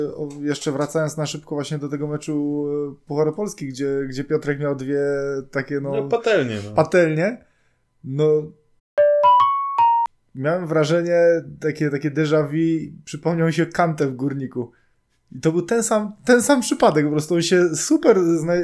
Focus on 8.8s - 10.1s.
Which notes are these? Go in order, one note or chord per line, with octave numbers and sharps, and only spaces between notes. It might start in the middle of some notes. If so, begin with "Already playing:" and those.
D5
B5
C#6
A#5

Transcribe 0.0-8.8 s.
yy, jeszcze wracając na szybko właśnie do tego meczu y, Pucharu Polski, gdzie, gdzie Piotrek miał dwie takie, no, no patelnie, no. patelnie, no,